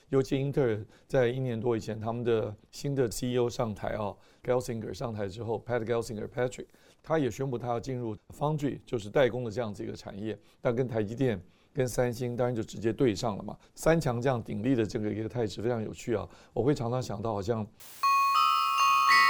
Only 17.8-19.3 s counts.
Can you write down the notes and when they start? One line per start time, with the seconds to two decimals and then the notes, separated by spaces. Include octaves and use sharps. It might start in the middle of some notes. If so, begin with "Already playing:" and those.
18.03 C#6
18.35 D#6 E6
18.78 C#6 F7
19.07 C#6 A#6 B6 C#7